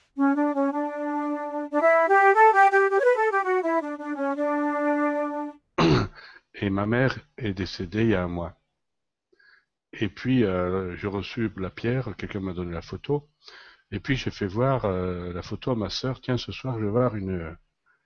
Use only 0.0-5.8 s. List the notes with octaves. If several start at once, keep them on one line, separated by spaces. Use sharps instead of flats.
C#4
D4
C#4
D4
D4
E4
G4
A4
G4
G4
G4
C#5
B4
A4
G4
F#4
E4
D4
D4
C#4
D4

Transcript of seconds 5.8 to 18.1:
et ma mère est décédée il y a un mois. Et puis, euh, j'ai reçu la pierre, quelqu'un m'a donné la photo, et puis j'ai fait voir euh, la photo à ma sœur, tiens, ce soir je vais voir une,